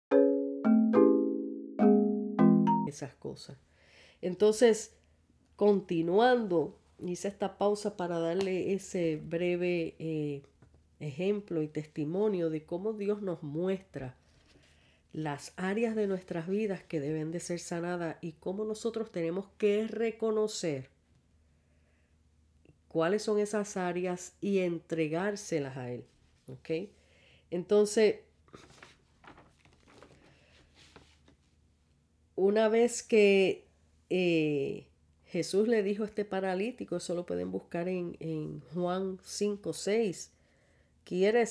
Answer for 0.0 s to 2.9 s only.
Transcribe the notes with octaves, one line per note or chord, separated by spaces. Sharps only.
C#4 G#4 B4 C#5
A3 C4
C#4 E4 G4 G#4 B4
G#3 A#3 C4 G#4
E3 G#3 C4 F4
A#5